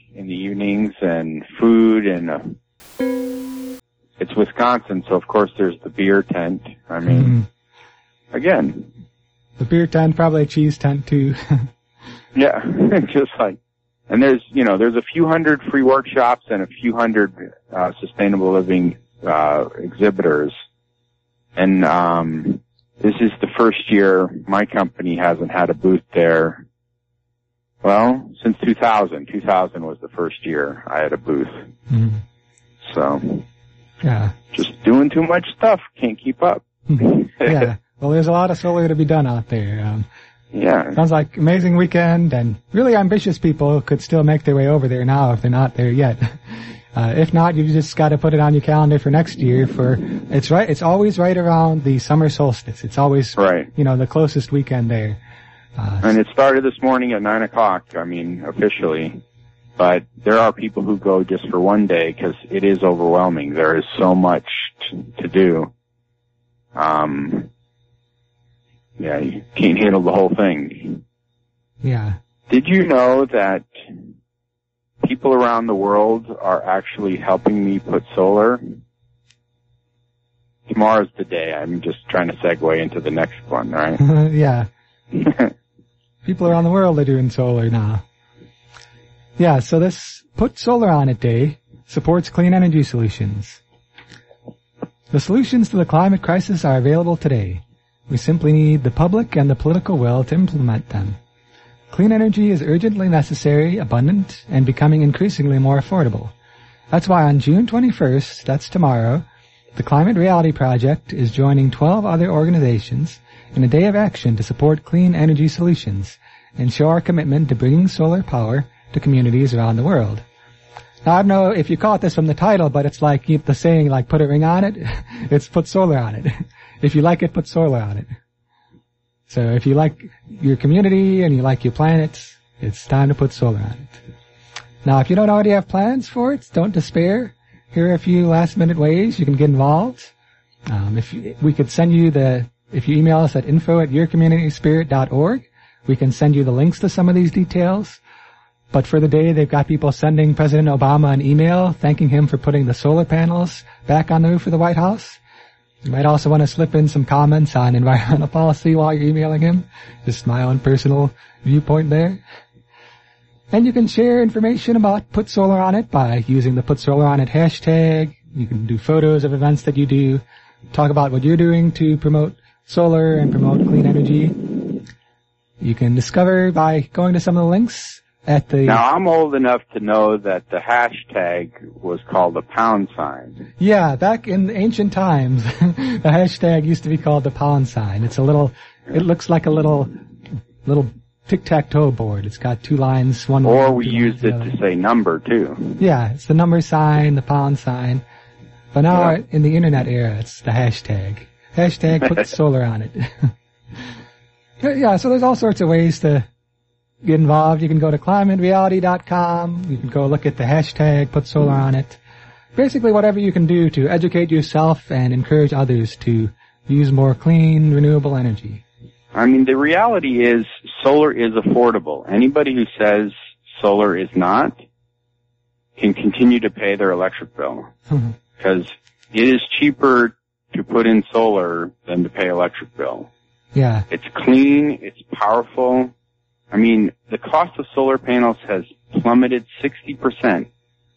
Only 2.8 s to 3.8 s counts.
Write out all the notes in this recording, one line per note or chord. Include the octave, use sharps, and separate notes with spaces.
C4 B4